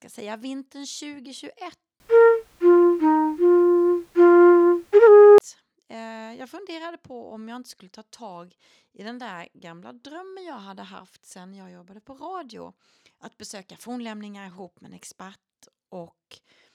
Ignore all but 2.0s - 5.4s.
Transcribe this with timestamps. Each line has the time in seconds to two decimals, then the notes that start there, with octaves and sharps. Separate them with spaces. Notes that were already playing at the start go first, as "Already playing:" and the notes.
2.11 A#4
2.62 F4
3.00 D#4
3.39 F4
4.16 F4
4.93 G#4
5.00 A#4
5.07 G#4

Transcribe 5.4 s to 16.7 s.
eh, jag funderade på om jag inte skulle ta tag i den där gamla drömmen jag hade haft sen jag jobbade på radio. Att besöka fornlämningar ihop med en expert och